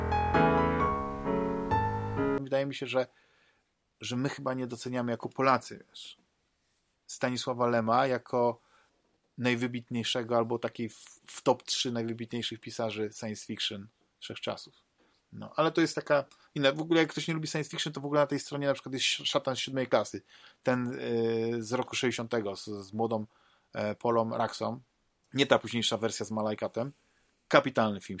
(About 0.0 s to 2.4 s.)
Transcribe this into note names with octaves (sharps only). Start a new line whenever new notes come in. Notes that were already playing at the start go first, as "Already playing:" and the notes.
Already playing: E1
G#5
E2 C#3 E3 A3 G#5
B5
C#2 C#6
C#3 F#3 A3
G#1 A5
C#3 G#3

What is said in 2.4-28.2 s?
wydaje mi się, że że my chyba nie doceniamy jako Polacy, wiesz, Stanisława Lema jako najwybitniejszego albo takiej w, w top 3 najwybitniejszych pisarzy science fiction wszechczasów. No, ale to jest taka inna. W ogóle jak ktoś nie lubi science fiction, to w ogóle na tej stronie na przykład jest szatan z siódmej klasy. Ten yy, z roku 60 z, z młodą e, Polą Raxą. Nie ta późniejsza wersja z Malajkatem. Kapitalny film.